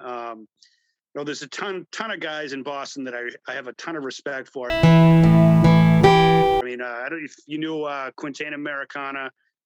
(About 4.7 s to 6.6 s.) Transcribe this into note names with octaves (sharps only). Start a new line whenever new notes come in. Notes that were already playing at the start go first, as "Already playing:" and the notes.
Already playing: E4
E3
A2
E3
E3 G4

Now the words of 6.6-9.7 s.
I mean uh, i don't if you knew uh, quintaine americana